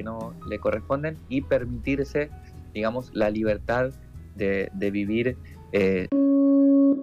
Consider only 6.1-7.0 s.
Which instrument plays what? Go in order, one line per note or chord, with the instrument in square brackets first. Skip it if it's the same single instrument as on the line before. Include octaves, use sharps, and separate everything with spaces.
[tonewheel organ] C#4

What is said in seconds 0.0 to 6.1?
no le corresponden y permitirse, digamos, la libertad de, vivir eh,